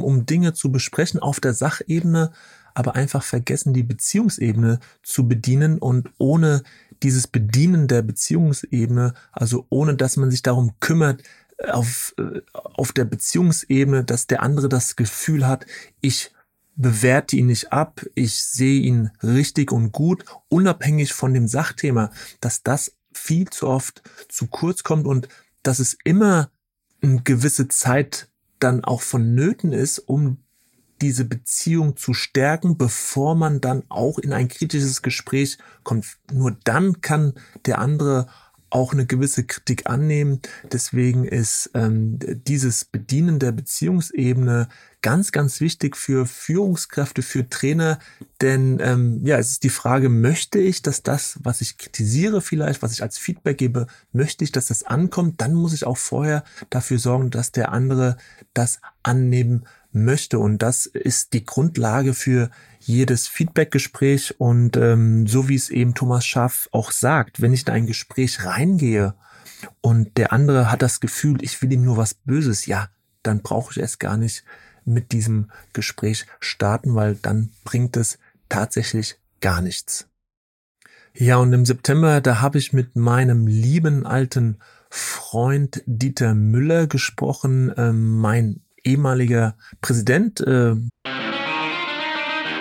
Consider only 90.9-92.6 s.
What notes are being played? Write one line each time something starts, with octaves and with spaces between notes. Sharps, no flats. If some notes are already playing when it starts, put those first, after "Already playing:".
C3
A2
C#4
D#3
D#3
F4
D4
D#4
D4
D#4
D#2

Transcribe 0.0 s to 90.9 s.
um Dinge zu besprechen auf der Sachebene, aber einfach vergessen, die Beziehungsebene zu bedienen und ohne dieses Bedienen der Beziehungsebene, also ohne dass man sich darum kümmert, auf, äh, auf der Beziehungsebene, dass der andere das Gefühl hat, ich bewerte ihn nicht ab, ich sehe ihn richtig und gut, unabhängig von dem Sachthema, dass das viel zu oft zu kurz kommt und dass es immer eine gewisse Zeit dann auch vonnöten ist, um diese Beziehung zu stärken, bevor man dann auch in ein kritisches Gespräch kommt. Nur dann kann der andere auch eine gewisse Kritik annehmen. Deswegen ist ähm, dieses Bedienen der Beziehungsebene ganz, ganz wichtig für Führungskräfte, für Trainer. Denn ähm, ja, es ist die Frage, möchte ich, dass das, was ich kritisiere vielleicht, was ich als Feedback gebe, möchte ich, dass das ankommt, dann muss ich auch vorher dafür sorgen, dass der andere das annehmen möchte. Und das ist die Grundlage für jedes Feedbackgespräch und ähm, so wie es eben Thomas Schaff auch sagt, wenn ich in ein Gespräch reingehe und der andere hat das Gefühl, ich will ihm nur was Böses, ja, dann brauche ich erst gar nicht mit diesem Gespräch starten, weil dann bringt es tatsächlich gar nichts. Ja, und im September, da habe ich mit meinem lieben alten Freund Dieter Müller gesprochen, äh, mein ehemaliger Präsident äh,